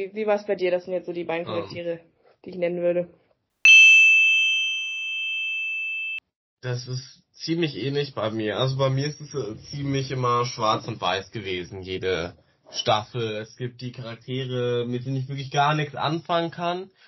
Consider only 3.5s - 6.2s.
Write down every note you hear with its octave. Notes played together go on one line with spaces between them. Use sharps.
E7 G7